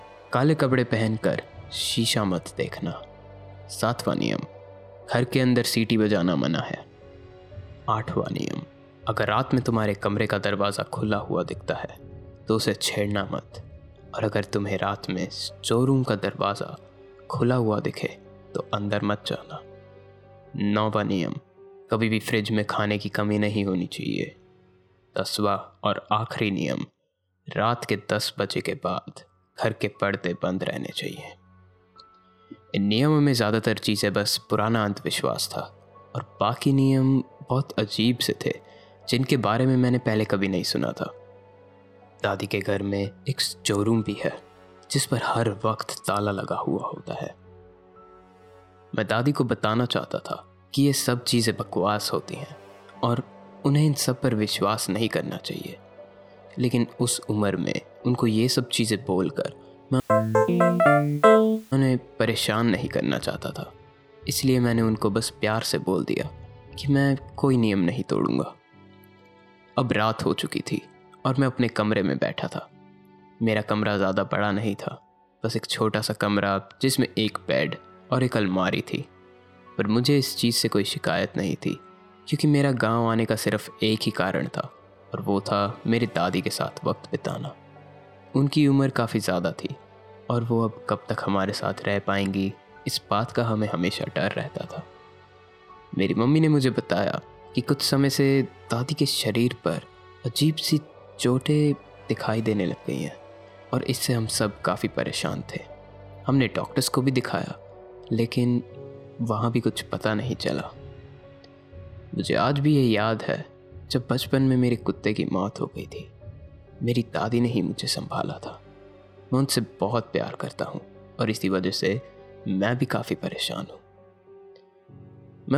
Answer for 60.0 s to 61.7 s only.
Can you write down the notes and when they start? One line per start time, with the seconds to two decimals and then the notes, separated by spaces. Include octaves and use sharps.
60.10 A2 C5 E5
60.35 A4 C5
60.48 F3 A#3
60.60 C5 E5
60.80 E5
60.86 D3 D5 F5
61.24 A3 C5 E5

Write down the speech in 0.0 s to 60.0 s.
काले कपड़े पहनकर शीशा मत देखना। सातवां नियम, घर के अंदर सीटी बजाना मना है। आठवां नियम अगर रात में तुम्हारे कमरे का दरवाज़ा खुला हुआ दिखता है तो उसे छेड़ना मत। और अगर तुम्हें रात में स्टोरूम का दरवाज़ा खुला हुआ दिखे तो अंदर मत जाना। नौवा नियम, कभी भी फ्रिज में खाने की कमी नहीं होनी चाहिए। दसवा और आखिरी नियम, रात के दस बजे के बाद घर के पर्दे बंद रहने चाहिए। इन नियमों में ज़्यादातर चीज़ें बस पुराना अंधविश्वास था, और बाकी नियम बहुत अजीब से थे जिनके बारे में मैंने पहले कभी नहीं सुना था। दादी के घर में एक स्टोरूम भी है, जिस पर हर वक्त ताला लगा हुआ होता है। मैं दादी को बताना चाहता था कि ये सब चीज़ें बकवास होती हैं और उन्हें इन सब पर विश्वास नहीं करना चाहिए। लेकिन उस उम्र में उनको ये सब चीज़ें बोलकर मैं